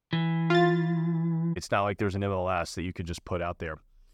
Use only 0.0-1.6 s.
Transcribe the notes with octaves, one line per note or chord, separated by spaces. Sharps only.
E3
F4 A6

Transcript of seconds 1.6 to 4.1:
it's not like there's an MLS that you can just put out there.